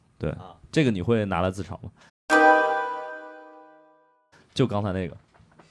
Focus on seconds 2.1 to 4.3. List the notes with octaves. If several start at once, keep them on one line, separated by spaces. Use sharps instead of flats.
D#3 G4 B4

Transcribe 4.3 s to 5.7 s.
就刚才那个，